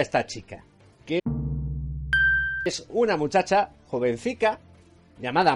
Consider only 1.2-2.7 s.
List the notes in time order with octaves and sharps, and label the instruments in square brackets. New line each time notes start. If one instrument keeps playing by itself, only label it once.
[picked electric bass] C2 D3 A#3
[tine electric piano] G6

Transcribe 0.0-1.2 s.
esta chica, que